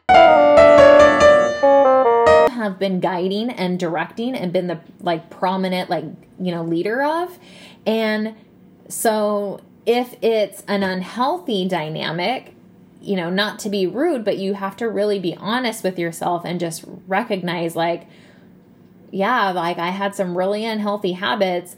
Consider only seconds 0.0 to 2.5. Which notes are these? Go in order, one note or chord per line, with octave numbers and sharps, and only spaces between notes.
F#5
E4 F5
D#4
D4
E5
C#5
D5
D5
C#4
C4
A#3
D#5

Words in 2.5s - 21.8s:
have been guiding and directing and been the like prominent like you know leader of and so if it's an unhealthy dynamic, you know, not to be rude, but you have to really be honest with yourself and just recognize, like, yeah, like I had some really unhealthy habits.